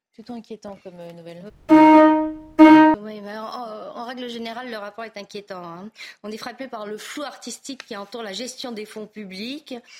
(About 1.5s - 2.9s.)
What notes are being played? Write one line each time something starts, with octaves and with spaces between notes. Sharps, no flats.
D#4
D#4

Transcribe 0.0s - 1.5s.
plutôt inquiétant comme euh, nouvelle.